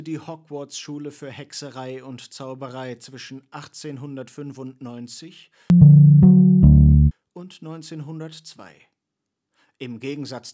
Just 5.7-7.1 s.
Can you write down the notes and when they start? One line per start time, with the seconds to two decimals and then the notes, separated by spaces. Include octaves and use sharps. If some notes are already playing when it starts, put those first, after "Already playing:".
Already playing: F3
5.81 D3
6.23 F#3
6.63 D2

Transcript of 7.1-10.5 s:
und 1902. Im Gegensatz